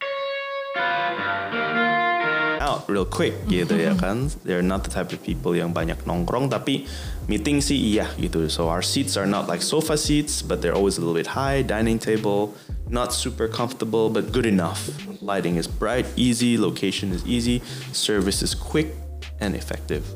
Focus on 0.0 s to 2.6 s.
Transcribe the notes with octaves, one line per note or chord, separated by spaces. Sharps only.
C#5
F4 B4
G2
D#2 A#3
F4
D#3 A#4